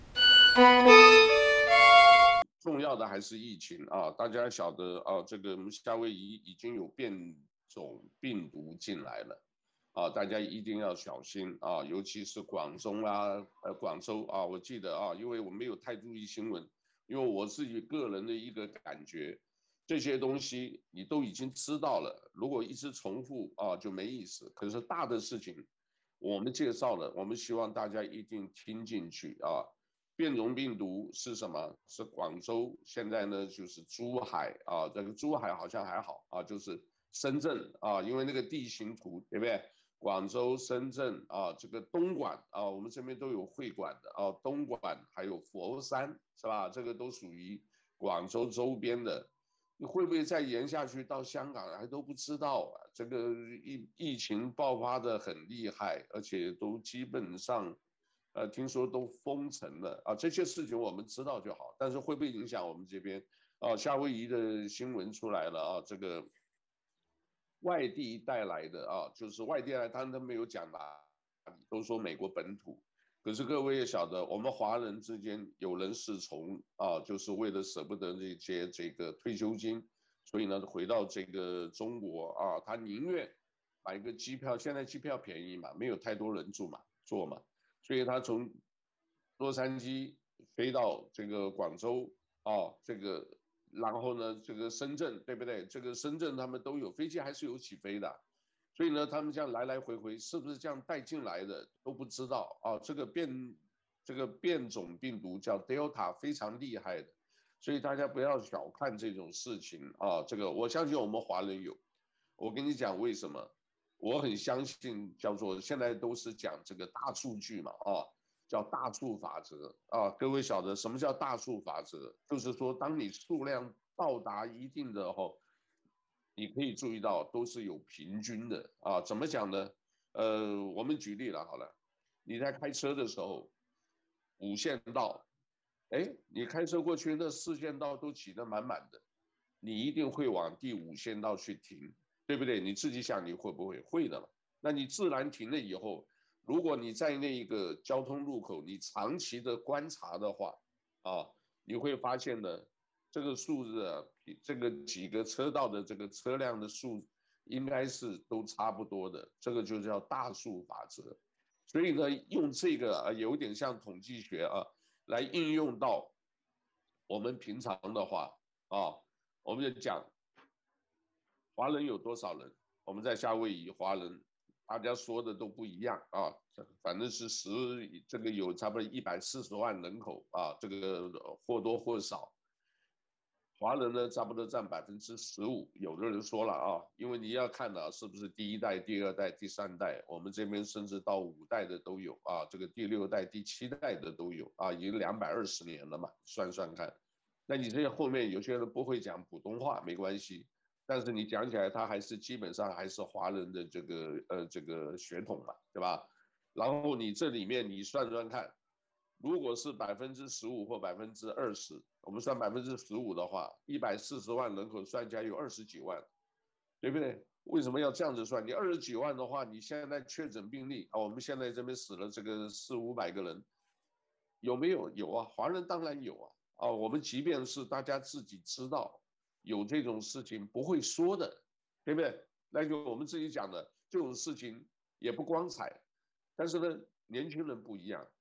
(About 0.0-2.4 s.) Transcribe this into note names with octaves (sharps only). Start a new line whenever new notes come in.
F#6
B3 B5
A4 D#6
D5
F5 C#6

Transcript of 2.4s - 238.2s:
重要的还是疫情啊。大家晓得啊，这个夏威夷已经有变种病毒进来了。啊，大家一定要小心啊，尤其是广州啊，呃，广州啊，我记得啊，因为我没有太注意新闻，因为我自己个人的一个感觉，这些东西你都已经知道了，如果一直重复啊，就没意思。可是大的事情，我们介绍了，我们希望大家一定听进去啊。变种病毒是什么？是广州，现在呢就是珠海啊，这个珠海好像还好啊，就是深圳啊，因为那个地形图，对不对？广州、深圳啊，这个东莞啊，我们这边都有会馆的啊。东莞还有佛山，是吧？这个都属于广州周边的。你会不会再延下去到香港还都不知道啊？这个疫疫情爆发的很厉害，而且都基本上，呃，听说都封城了啊。这些事情我们知道就好，但是会不会影响我们这边啊？夏威夷的新闻出来了啊，这个。外地带来的啊，就是外地来，他们都没有讲哪里，都说美国本土。可是各位也晓得，我们华人之间有人是从啊，就是为了舍不得这些这个退休金，所以呢回到这个中国啊，他宁愿买个机票，现在机票便宜嘛，没有太多人住嘛，坐嘛，所以他从洛杉矶飞到这个广州啊，这个然后呢这个深圳对不对？这个深圳他们都有飞机，还是有起飞的。所以呢，他们这样来来回回，是不是这样带进来的都不知道啊。这个变，这个变种病毒叫 Delta，非常厉害的，所以大家不要小看这种事情啊。这个我相信我们华人有，我跟你讲为什么，我很相信叫做现在都是讲这个大数据嘛啊，叫大数法则啊。各位晓得什么叫大数法则？就是说，当你数量到达一定的后。你可以注意到都是有平均的啊，怎么讲呢？呃，我们举例了好了，你在开车的时候，五线道，哎，你开车过去那四线道都挤得满满的，你一定会往第五线道去停，对不对？你自己想你会不会？会的了。那你自然停了以后，如果你在那一个交通路口你长期的观察的话，啊，你会发现呢。这个数字啊，这个几个车道的这个车辆的数，应该是都差不多的。这个就叫大数法则。所以呢，用这个啊，有点像统计学啊，来应用到我们平常的话啊，我们就讲华人有多少人？我们在夏威夷华人，大家说的都不一样啊，反正是十这个有差不多一百四十万人口啊，这个或多或少。华人呢，差不多占百分之十五。有的人说了啊，因为你要看的是不是第一代、第二代、第三代，我们这边甚至到五代的都有啊，这个第六代、第七代的都有啊，已经两百二十年了嘛，算算看。那你这些后面有些人不会讲普通话没关系，但是你讲起来，他还是基本上还是华人的这个呃这个血统嘛，对吧？然后你这里面你算算看。如果是百分之十五或百分之二十，我们算百分之十五的话，一百四十万人口算起来有二十几万，对不对？为什么要这样子算？你二十几万的话，你现在确诊病例啊，我们现在这边死了这个四五百个人，有没有？有啊，华人当然有啊。啊，我们即便是大家自己知道有这种事情，不会说的，对不对？那就我们自己讲的这种事情也不光彩，但是呢，年轻人不一样。